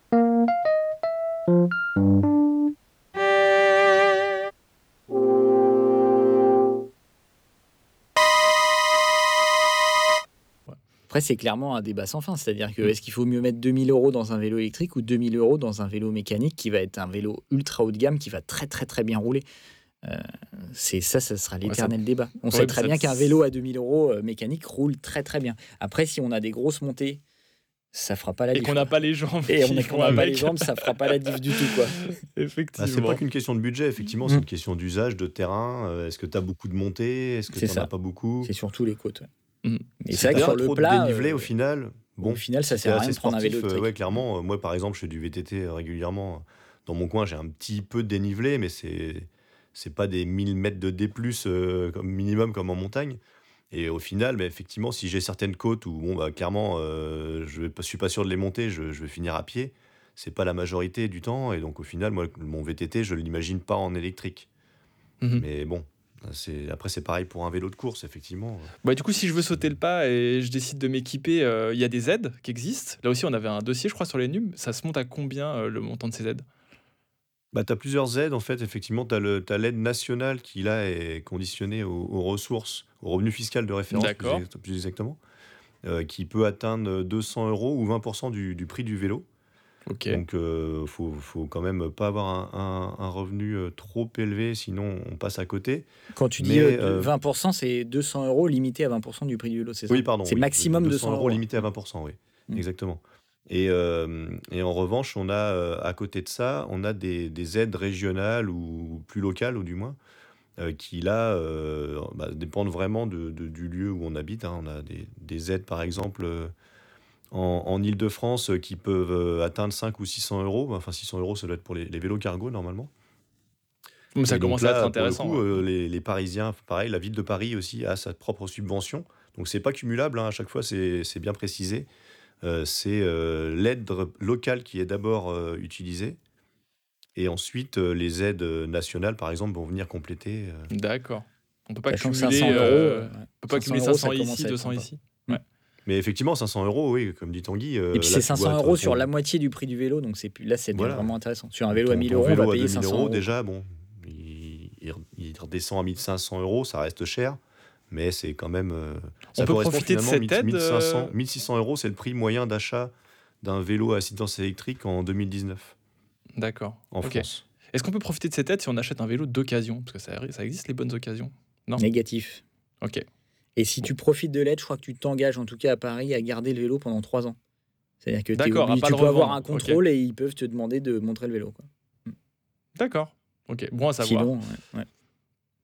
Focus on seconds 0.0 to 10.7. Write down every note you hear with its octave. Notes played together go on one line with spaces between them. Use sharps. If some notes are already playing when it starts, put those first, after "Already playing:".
A#3
F5
D#5
E5
F3
F6
G2
D4
G4 D5
A#2 C4 G4
D#5 B5 C6